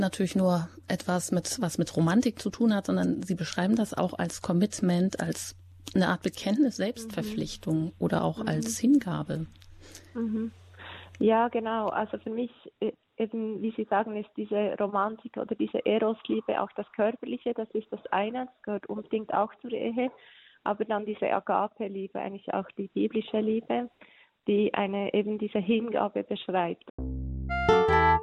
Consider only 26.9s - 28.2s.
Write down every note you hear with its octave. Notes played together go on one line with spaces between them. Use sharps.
C2
F5
F#2 F#4 A4 D6
E2 E4 G4 A5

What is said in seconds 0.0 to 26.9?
natürlich nur etwas mit was mit Romantik zu tun hat, sondern Sie beschreiben das auch als Commitment, als eine Art Bekenntnis, Selbstverpflichtung mhm. oder auch mhm. als Hingabe. Mhm. Ja, genau. Also für mich äh, eben, wie Sie sagen, ist diese Romantik oder diese Eros-Liebe auch das Körperliche, das ist das eine, das gehört unbedingt auch zur Ehe. Aber dann diese Agape-Liebe, eigentlich auch die biblische Liebe, die eine eben diese Hingabe beschreibt.